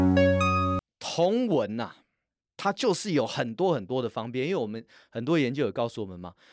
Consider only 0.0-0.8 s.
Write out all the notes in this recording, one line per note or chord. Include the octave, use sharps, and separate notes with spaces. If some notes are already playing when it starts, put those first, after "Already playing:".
Already playing: F#2 F#3 C#4
C#5
D#6